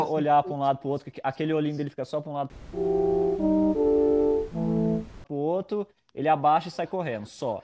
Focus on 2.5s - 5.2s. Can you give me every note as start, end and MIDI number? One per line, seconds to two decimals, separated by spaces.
2.74 3.33 53
2.74 3.33 64
2.74 3.33 66
2.74 3.33 67
3.39 3.70 55
3.39 3.70 63
3.74 4.41 62
3.74 4.41 65
3.74 4.41 67
3.74 4.41 69
4.53 4.97 52
4.53 4.97 57